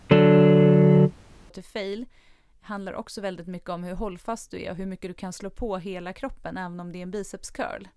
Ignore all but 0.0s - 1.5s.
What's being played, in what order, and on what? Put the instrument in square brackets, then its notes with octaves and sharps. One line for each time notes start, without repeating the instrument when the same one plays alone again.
[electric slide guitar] D3 F#3 D4 A4